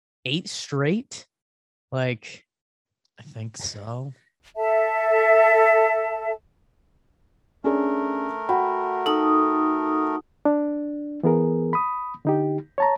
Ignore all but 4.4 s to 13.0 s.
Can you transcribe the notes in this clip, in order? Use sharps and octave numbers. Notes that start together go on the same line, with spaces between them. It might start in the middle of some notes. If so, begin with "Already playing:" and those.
A4 E5 A5
A3 C#4 D4 G#4 A#4
F#4 G5 B5
D#4 A4 D#6
D4
E3 B3 G#4 A#4
B5 D#6
D3 D#4 G4
C#5 A5 A#5